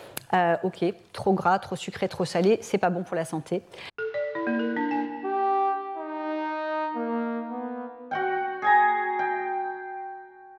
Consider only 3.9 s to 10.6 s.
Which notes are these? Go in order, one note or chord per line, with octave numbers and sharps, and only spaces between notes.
A4
D5
E4
A#3
A#4
D4
G#5
G4
D#4
A#3
B3
F#4 F#5 G5
G#4 G#5 A#5
G5